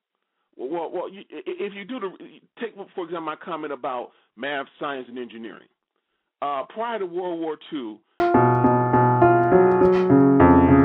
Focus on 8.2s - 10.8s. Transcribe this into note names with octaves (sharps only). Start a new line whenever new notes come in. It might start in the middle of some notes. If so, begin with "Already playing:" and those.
Already playing: F4
B2
B2
B2
F4
F#3
F#3
C#3
F2
C#3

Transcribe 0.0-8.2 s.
Well, well, you, if you do the take for example my comment about math, science, and engineering. Uh, prior to World War II,